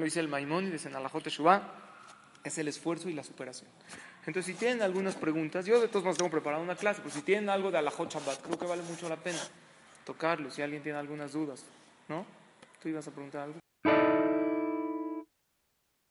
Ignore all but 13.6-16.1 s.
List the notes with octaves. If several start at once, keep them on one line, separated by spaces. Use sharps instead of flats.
D#4 E4 A4 D5 D#5